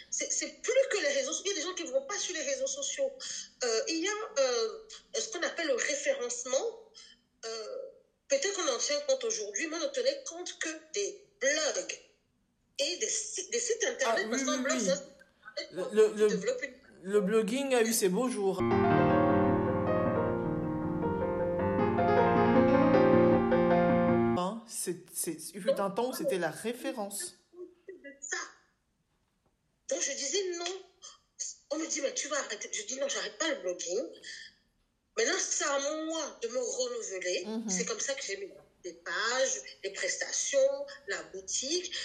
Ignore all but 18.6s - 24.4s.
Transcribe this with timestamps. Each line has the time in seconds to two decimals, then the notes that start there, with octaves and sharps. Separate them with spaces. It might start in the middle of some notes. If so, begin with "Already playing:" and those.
Already playing: A#2
18.71 G2 G4
18.84 F4
18.90 D#3
18.98 C5
19.10 D#3 C#5
19.30 G2
19.48 A#2
19.67 F3
19.87 F3 D#5
19.96 C#5
20.06 A#2 C5
20.16 A#4
20.25 F2
20.45 D#3
20.63 D#3
20.82 F2
21.02 G2 A#4
21.21 F3
21.40 F3
21.59 G2
21.78 A#2 G#4
21.98 F3 F4
22.08 G#4
22.17 F3 A#4
22.26 C5
22.35 A#2 G#4
22.45 A#3
22.55 A#2 C4
22.68 C#4
22.74 F3
22.81 D#4
22.94 F3 G4
23.13 A#2
23.32 A#2 G4
23.51 F3
23.70 F3 F4
23.90 A#2
24.08 A#2